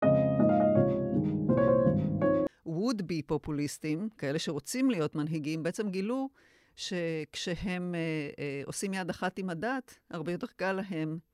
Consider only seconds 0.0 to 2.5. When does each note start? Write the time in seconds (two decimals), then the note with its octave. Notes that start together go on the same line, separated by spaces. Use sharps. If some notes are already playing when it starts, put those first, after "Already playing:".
0.02 F2 C#3 G#3 C4 D#5
0.39 G#2 F3 A#3 D#4 D#5
0.49 F5
0.60 D#5
0.75 C#2 C3 F3 C#5
1.12 G2 D#3 G#3
1.48 C2 A#2 F3 C5
1.57 C#5
1.68 C5
1.85 G#1 G2 D#3
2.21 F3 C4 D#4 C#5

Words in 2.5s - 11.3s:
would be פופוליסטים, כאלה שרוצים להיות מנהיגים, בעצם גילו שכשהם אה, אה, עושים יד אחת עם הדת, הרבה יותר קל להם